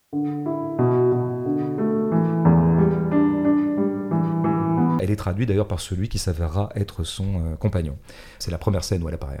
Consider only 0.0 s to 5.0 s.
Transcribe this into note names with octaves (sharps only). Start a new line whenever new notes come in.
D3
E4
B2
B2
D3
A3
E3
E2
G3
D4
D4
G3
E3
E3
B3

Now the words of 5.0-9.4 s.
Elle est traduite d'ailleurs par celui qui s'avérera être son euh, compagnon. C'est la première scène où elle apparaît.